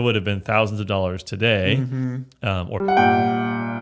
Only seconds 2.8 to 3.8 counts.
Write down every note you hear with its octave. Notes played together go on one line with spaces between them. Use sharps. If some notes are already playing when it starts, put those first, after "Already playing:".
Already playing: G3
F#5
A#2 G5